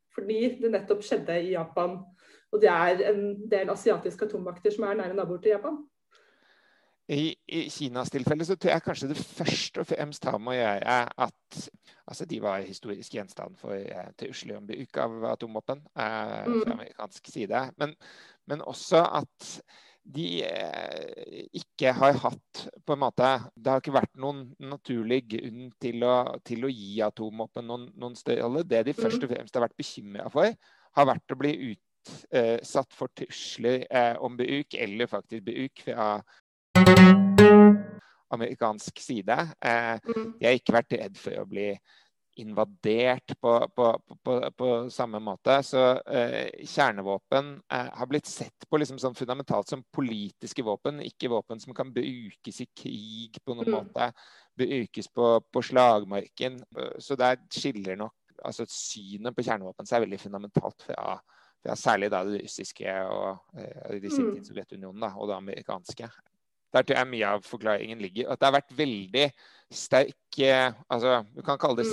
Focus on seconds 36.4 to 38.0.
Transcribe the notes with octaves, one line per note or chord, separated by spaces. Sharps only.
F#3
F#3
F#3
G#3